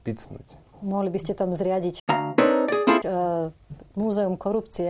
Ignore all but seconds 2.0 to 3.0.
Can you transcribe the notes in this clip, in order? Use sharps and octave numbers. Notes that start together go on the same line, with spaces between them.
D2 F5 A#5
C4 D4 D#4 A#4 B4 C#5
G#4 D5
C4 E4 F4 G#4 A4